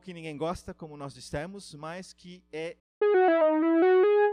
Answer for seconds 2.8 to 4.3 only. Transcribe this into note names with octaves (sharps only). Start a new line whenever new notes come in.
G#4
F#4
E4
D#4
E4
F#4
G#4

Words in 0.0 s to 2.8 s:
que ninguém gosta, como nós dissemos, mas que é